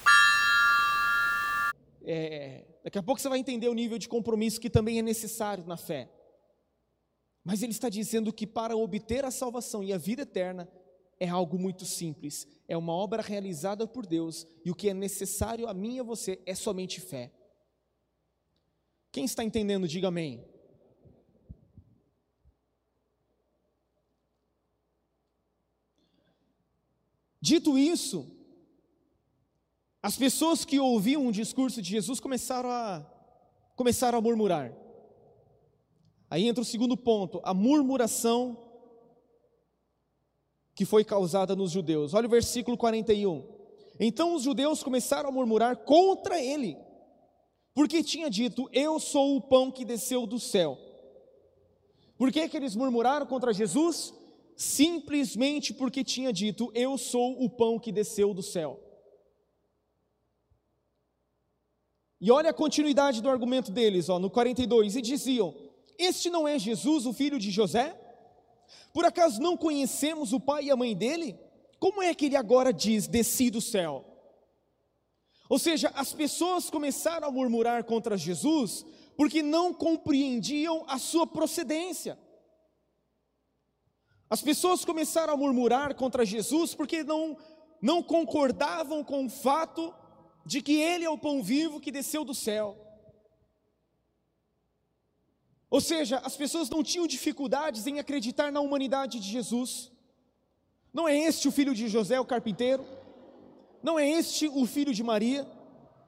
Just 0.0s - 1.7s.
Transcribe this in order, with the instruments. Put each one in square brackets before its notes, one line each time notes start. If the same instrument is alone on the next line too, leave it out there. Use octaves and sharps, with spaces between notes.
[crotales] D6 F6 G#6 A6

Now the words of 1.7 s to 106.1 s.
é, daqui a pouco você vai entender o nível de compromisso que também é necessário na fé. Mas ele está dizendo que para obter a salvação e a vida eterna é algo muito simples, é uma obra realizada por Deus e o que é necessário a mim e a você é somente fé. Quem está entendendo, diga amém. Dito isso, as pessoas que ouviam o discurso de Jesus começaram a, começaram a murmurar. Aí entra o segundo ponto, a murmuração que foi causada nos judeus. Olha o versículo 41. Então os judeus começaram a murmurar contra ele, porque tinha dito: Eu sou o pão que desceu do céu. Por que, que eles murmuraram contra Jesus? Simplesmente porque tinha dito: Eu sou o pão que desceu do céu. E olha a continuidade do argumento deles, ó, no 42, e diziam: Este não é Jesus, o filho de José? Por acaso não conhecemos o pai e a mãe dele? Como é que ele agora diz: Desci do céu? Ou seja, as pessoas começaram a murmurar contra Jesus porque não compreendiam a sua procedência. As pessoas começaram a murmurar contra Jesus porque não, não concordavam com o fato de que Ele é o pão vivo que desceu do céu. Ou seja, as pessoas não tinham dificuldades em acreditar na humanidade de Jesus. Não é este o filho de José, o carpinteiro? Não é este o filho de Maria?